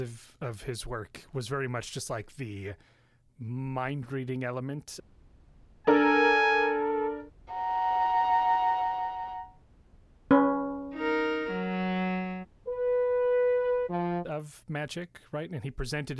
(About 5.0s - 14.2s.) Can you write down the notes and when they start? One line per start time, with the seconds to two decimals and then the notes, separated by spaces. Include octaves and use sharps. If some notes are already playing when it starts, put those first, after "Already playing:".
5.87 D4 A4 A#4 G#5
7.54 F#5 A#5
10.31 C#4 B4
10.95 D#4 A#4
11.52 F#3
12.68 B4
13.89 F3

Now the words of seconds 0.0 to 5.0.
of of his work was very much just like the mind reading element